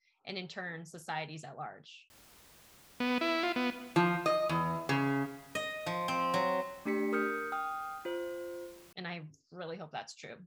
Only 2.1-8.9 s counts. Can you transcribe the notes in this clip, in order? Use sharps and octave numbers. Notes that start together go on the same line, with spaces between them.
B3
E4
F4
B3
F3
D#5
E2
C#3
D#5
F3
C4
F#3
A3 D4 G4 B6 C#7
A#4 D#6 F6 G6 C#7
G5 D#6 F6
F4 C5